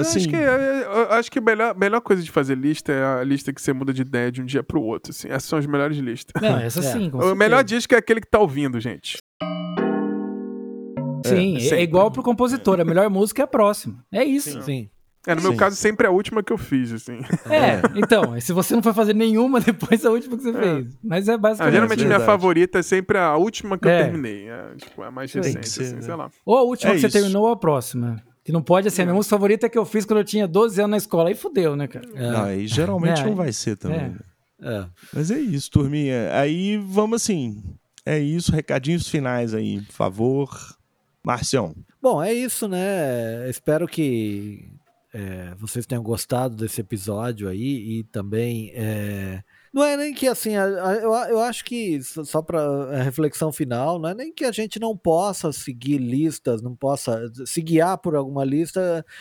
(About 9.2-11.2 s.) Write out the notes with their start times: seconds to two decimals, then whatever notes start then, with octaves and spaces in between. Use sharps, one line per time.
9.40 F3 D#5 D#6 F#7
9.77 G#3 B3 D4 G4 A#4
10.97 D3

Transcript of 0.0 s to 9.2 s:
Assim... Acho que, eu acho que a melhor, melhor coisa de fazer lista é a lista que você muda de ideia de um dia pro outro. Assim. Essas são as melhores listas. Não, essa sim. o melhor disco é aquele que tá ouvindo, gente.